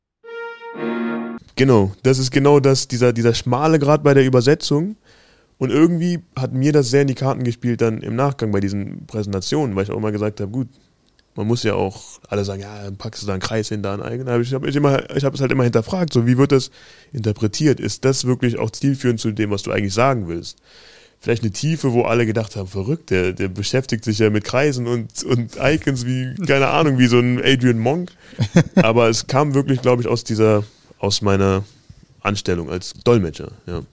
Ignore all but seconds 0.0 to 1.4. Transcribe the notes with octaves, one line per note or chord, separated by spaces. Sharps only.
A#4
D#3 F#3 A#3 C#4 F4